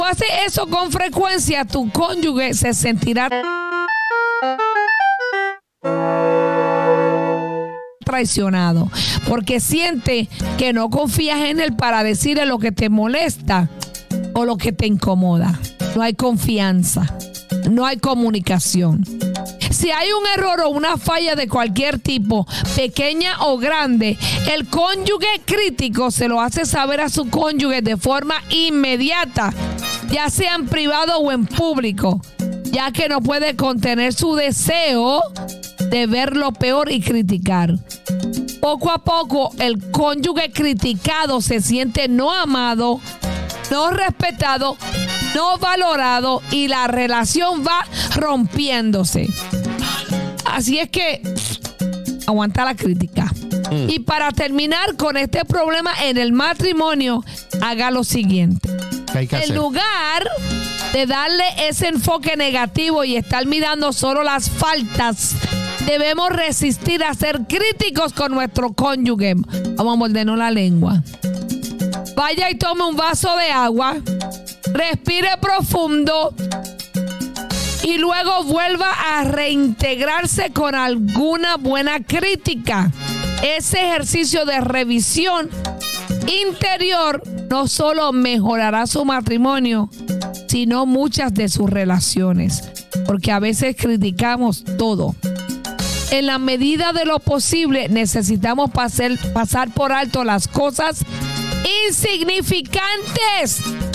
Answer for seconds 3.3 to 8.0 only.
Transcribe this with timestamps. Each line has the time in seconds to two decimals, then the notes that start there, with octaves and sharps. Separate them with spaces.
3.31 B3
3.43 F4
3.71 F4
3.88 A5
4.11 A#4
4.42 C4
4.59 A4
4.75 G#4
4.87 A5
5.00 G5
5.19 B4
5.33 G4
5.85 E3 C#4 B4 A5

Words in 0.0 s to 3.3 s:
haces eso con frecuencia, tu cónyuge se sentirá